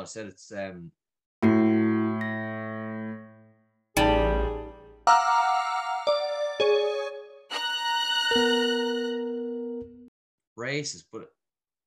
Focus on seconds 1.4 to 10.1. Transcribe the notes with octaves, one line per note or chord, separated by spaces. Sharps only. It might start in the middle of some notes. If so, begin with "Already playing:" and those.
A2 E4 F#4 C7
A#6
A1 G3 D#4 G#4 A5
F5 F#5 A#5 D6 E6 F6
D5
G#4 C#5
A#5 F#6
B3 A#4